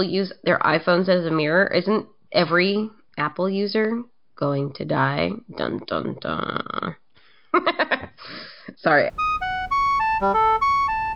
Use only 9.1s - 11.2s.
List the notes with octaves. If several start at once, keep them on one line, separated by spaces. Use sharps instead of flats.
D#6
F#5
C#6
A5
G3
A4
C#6
A5